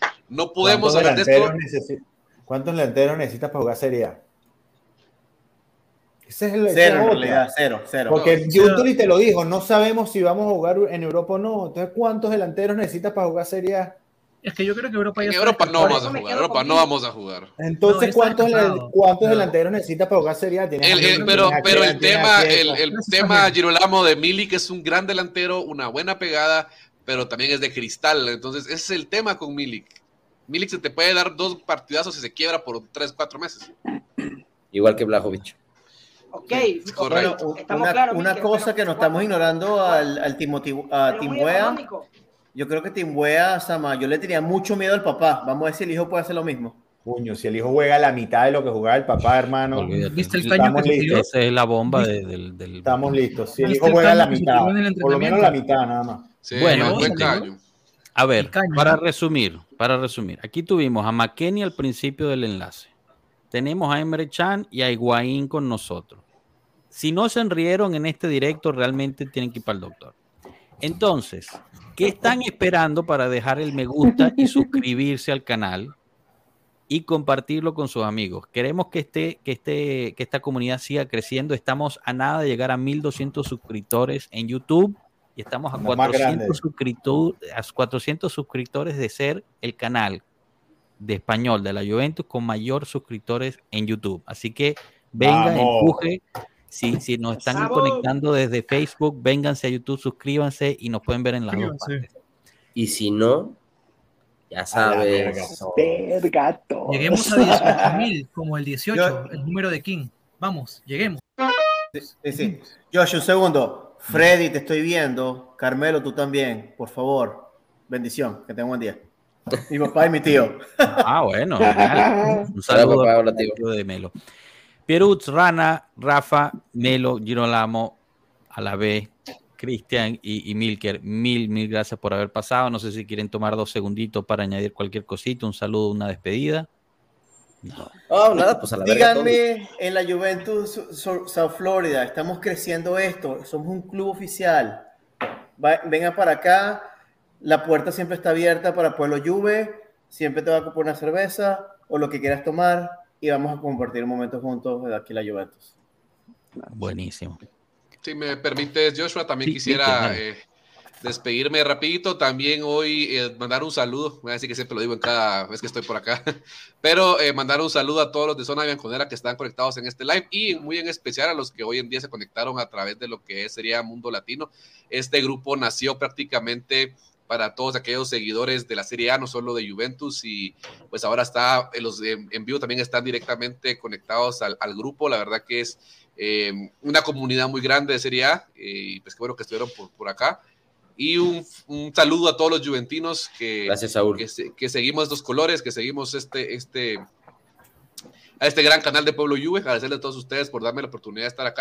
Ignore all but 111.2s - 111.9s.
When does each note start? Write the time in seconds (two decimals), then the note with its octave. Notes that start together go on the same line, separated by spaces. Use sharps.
111.39 C4
111.48 B4
111.58 D#5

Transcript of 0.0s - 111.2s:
no podemos ¿Cuántos hablar de esto. ¿Cuántos delanteros necesitas para jugar Serie A? Ese es el esa es Cero en realidad, cero, cero. Porque No, Giuntoli te lo dijo, no sabemos si vamos a jugar en Europa o no. Entonces, ¿cuántos delanteros necesitas para jugar Serie A? Es que yo creo que Europa ya En está Europa no vamos a jugar, Europa no vamos a jugar. Entonces, No, ¿cuántos, cuántos No. delanteros necesitas para jugar Serie A? El- el- pero pero el tema, el, el tema. Girolamo de Milik es un gran delantero, una buena pegada, pero también es de cristal. Entonces, ese es el tema con Milik. Milik se te puede dar dos partidazos y se quiebra por tres, cuatro meses. Igual que Blajovic. Ok, correcto. Bueno, estamos una, claros, una Mikel, cosa pero- que nos estamos ignorando al, al a Timbuea. Yo creo que Timbuea, Sama, yo le tenía mucho miedo al papá. Vamos a ver si el hijo puede hacer lo mismo. Coño, si el hijo juega la mitad de lo que jugaba el papá, hermano, Olvídate. ¿Viste el caño estamos que se listos. tiró? Esa es la bomba de- del, del- estamos listos. Si el ¿Viste hijo el juega la mitad, por lo menos la mitad nada más. Sí, Bueno, caño. A ver, El caño, para ¿no? resumir, para resumir, aquí tuvimos a McKenny al principio del enlace. Tenemos a Emre Chan y a Higuaín con nosotros. Si no se enrieron en este directo, realmente tienen que ir para el doctor. Entonces, ¿qué están esperando para dejar el me gusta y suscribirse al canal y compartirlo con sus amigos? Queremos que, este, que, este, que esta comunidad siga creciendo. Estamos a nada de llegar a 1200 suscriptores en YouTube y estamos a Los más 400, grandes. suscriptor- a 400 suscriptores de ser el canal de español de la Juventus con mayor suscriptores en YouTube. Así que venga, Vamos. empuje. Si, si nos están conectando desde Facebook, vénganse a YouTube, suscríbanse y nos pueden ver en las dos partes. Y si no, ya sabes. Verga. Lleguemos a 18.000 como el 18, Yo- el número de King. Vamos, lleguemos.